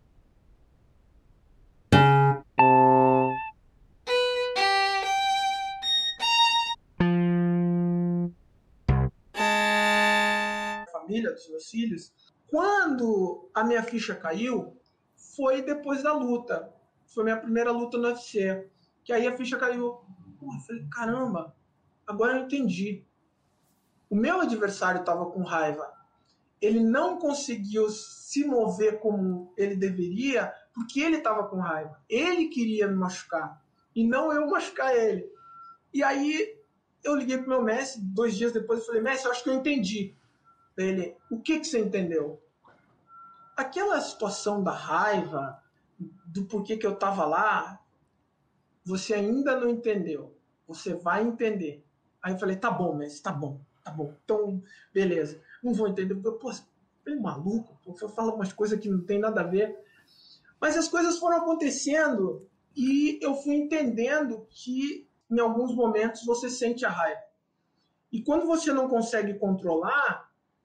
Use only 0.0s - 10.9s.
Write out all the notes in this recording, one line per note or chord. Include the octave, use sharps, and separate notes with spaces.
C#3
C3 A5
B4
G4
G5
A#6
A#5
F3
C2
G#3 A5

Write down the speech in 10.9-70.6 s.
família, dos meus filhos, quando a minha ficha caiu, foi depois da luta. Foi minha primeira luta no UFC. Que aí a ficha caiu. Porra, falei, caramba, agora eu entendi. O meu adversário estava com raiva. Ele não conseguiu se mover como ele deveria porque ele estava com raiva. Ele queria me machucar e não eu machucar ele. E aí eu liguei pro meu mestre dois dias depois e falei, mestre, eu acho que eu entendi. Ele, o que que você entendeu? Aquela situação da raiva, do porquê que eu estava lá, você ainda não entendeu. Você vai entender. Aí eu falei, tá bom, mestre, tá bom, tá bom. Então, beleza. Não vou entender. Pô, é maluco, eu falo umas coisas que não tem nada a ver. Mas as coisas foram acontecendo e eu fui entendendo que em alguns momentos você sente a raiva. E quando você não consegue controlar,